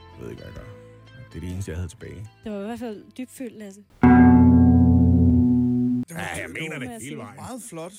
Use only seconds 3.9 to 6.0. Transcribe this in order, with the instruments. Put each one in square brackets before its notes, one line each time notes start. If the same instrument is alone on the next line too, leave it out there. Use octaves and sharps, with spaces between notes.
[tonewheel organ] F2 [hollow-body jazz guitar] B2